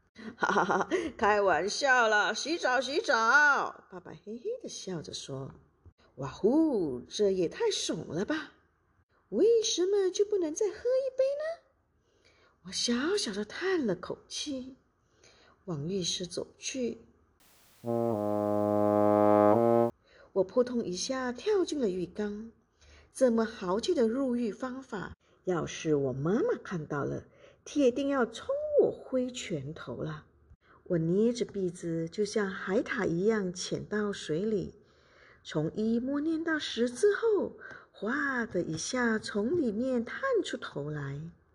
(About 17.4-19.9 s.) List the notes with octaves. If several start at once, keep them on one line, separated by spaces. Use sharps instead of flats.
A#2
G#2
A#2